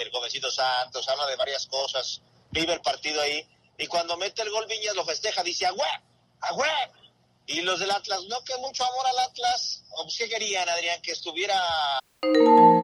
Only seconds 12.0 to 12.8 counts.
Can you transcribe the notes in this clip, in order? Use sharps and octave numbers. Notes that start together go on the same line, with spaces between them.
D#4 C5
A#4
A#3
A5
F3 A5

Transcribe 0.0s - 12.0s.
del jovencito Santos, habla de varias cosas, vive el partido ahí. Y cuando mete el gol Viñas lo festeja, dice, ¡agüe! ¡agüe! Y los del Atlas, no, que mucho amor al Atlas. ¿Qué querían, Adrián? ¿Que estuviera